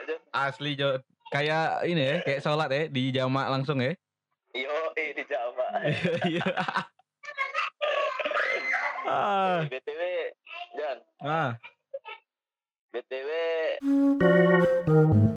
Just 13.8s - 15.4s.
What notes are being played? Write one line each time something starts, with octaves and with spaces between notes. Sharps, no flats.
C#4
F3 F#4 D5
C5
D#3 A#4
G#2 A3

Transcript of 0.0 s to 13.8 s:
Jan. Asli Jo. Kayak ini ya, kayak sholat ya, di jamak langsung ya. Yo, eh di Jawa. Iya. Ah, BTW, Jan. ah, BTW,